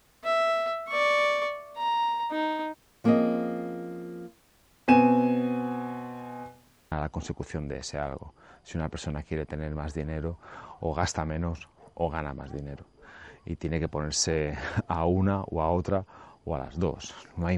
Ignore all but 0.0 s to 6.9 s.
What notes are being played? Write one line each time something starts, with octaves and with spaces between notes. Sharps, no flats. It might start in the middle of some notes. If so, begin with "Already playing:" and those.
E5
D5 C#6
A#5
D#4
F3 A#3 C4 C#4 G#4 D#5
B2 B3 C4 G#5 D#7 E7